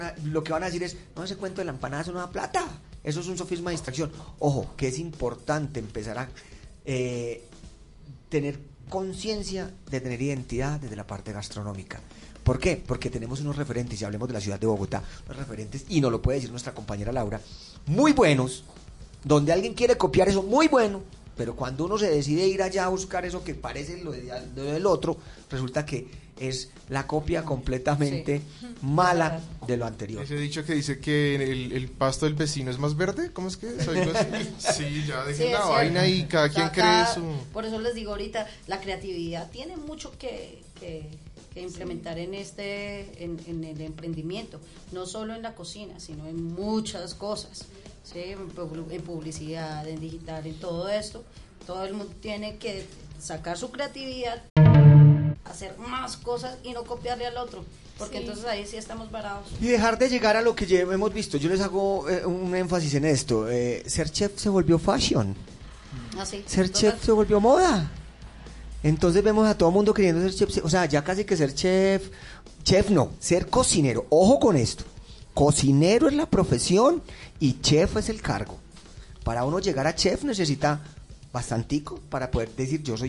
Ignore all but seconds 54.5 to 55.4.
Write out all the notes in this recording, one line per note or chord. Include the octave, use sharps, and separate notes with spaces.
D#3
A2
D3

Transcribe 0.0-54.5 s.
van a- lo que van a decir es, no, ese cuento de la empanada eso no da plata. Eso es un sofisma de distracción. Ojo, que es importante empezar a eh, tener conciencia de tener identidad desde la parte gastronómica. ¿Por qué? Porque tenemos unos referentes, y hablemos de la ciudad de Bogotá, unos referentes, y nos lo puede decir nuestra compañera Laura, muy buenos, donde alguien quiere copiar eso muy bueno, pero cuando uno se decide ir allá a buscar eso que parece lo, de- lo del otro, resulta que es la copia completamente mala de lo anterior. Ese dicho que dice que el, el pasto del vecino es más verde, ¿cómo es que es? Sí, ya Sí, dejen es la cierto. vaina y cada O sea, quien cree cada- su... Por eso les digo ahorita, la creatividad tiene mucho que, que- que implementar en este, en, en el emprendimiento, no solo en la cocina, sino en muchas cosas, ¿sí? en, publi- en publicidad, en digital, en todo esto. Todo el mundo tiene que sacar su creatividad,